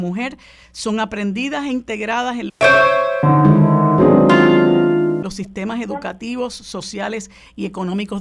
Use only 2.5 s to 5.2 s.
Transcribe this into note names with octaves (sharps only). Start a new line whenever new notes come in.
C5 C#5 E5 D7
D3 D#4
D#3 G#3 E4
F#3 G#3 B3 C4 D4 G#4
F4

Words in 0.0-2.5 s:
mujer son aprendidas e integradas en